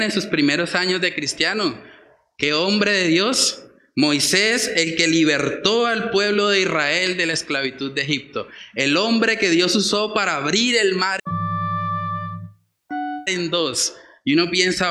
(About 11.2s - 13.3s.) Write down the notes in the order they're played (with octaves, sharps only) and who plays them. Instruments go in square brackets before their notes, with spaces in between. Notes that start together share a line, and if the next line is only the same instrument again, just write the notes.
[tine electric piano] G#2 E3 F3 [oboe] D5
[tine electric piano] D4 [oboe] F#5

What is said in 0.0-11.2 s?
en sus primeros años de cristiano, qué hombre de Dios, Moisés, el que libertó al pueblo de Israel de la esclavitud de Egipto. El hombre que Dios usó para abrir el mar